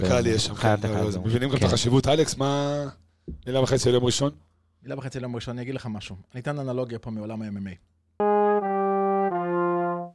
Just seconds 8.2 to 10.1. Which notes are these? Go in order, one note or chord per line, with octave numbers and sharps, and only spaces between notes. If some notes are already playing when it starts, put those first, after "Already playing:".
Already playing: G#3 G#4
G3 G4
F3 F4